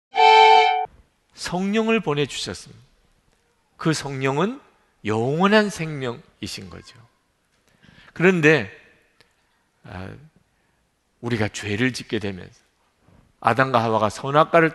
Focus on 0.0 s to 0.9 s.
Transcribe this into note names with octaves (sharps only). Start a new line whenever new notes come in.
A4 F#5 G5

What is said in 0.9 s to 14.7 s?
성령을 보내 주셨습니다. 그 성령은 영원한 생명이신 거죠. 그런데 아, 우리가 죄를 짓게 되면서 아담과 하와가 선악과를